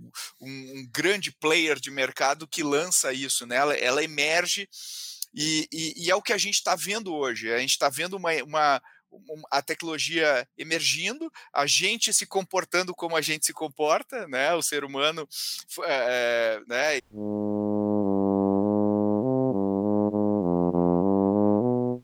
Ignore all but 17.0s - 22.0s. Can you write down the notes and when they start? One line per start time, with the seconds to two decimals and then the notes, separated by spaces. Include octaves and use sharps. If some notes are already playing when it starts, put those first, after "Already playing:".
17.13 G#2
18.03 G2
18.62 G#2
19.22 C3
19.52 G2
19.82 G#2
20.12 G#2
20.42 F2
20.72 F2
21.02 G2
21.32 G#2
21.61 B2